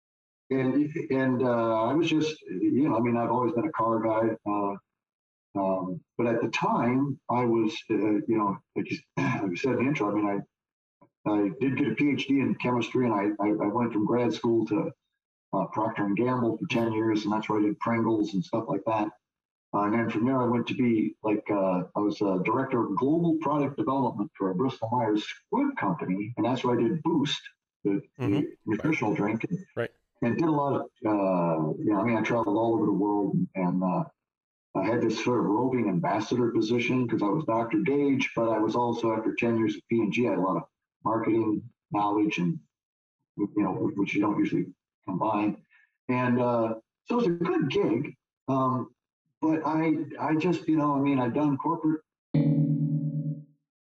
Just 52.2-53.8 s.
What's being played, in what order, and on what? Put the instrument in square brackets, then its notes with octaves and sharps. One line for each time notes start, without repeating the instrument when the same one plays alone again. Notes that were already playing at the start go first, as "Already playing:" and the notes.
[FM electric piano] D3 D#3 A#3 C#4 D4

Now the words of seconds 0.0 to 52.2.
and and uh, I was just, you know, I mean, I've always been a car guy, uh, um, but at the time, I was, uh, you know, like you, like you, said in the intro, I mean, I I did get a PhD in chemistry, and I I, I went from grad school to uh, Procter and Gamble for ten years, and that's where I did Pringles and stuff like that. Uh, and then from there, I went to be like uh, I was a director of global product development for a Bristol Myers Squibb company, and that's where I did Boost, the, mm-hmm. the nutritional drink. And, right and did a lot of, uh, you know, I mean, I traveled all over the world and uh, I had this sort of roving ambassador position because I was Dr. Gage, but I was also, after 10 years of P&G, I had a lot of marketing knowledge and, you know, which you don't usually combine. And uh, so it was a good gig. Um, but I, I just, you know, I mean, I've done corporate